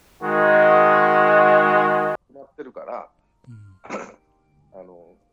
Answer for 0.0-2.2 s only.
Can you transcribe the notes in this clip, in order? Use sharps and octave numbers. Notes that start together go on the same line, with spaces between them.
D#3 G#3 F#4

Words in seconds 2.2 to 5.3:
まってるから、うん、あの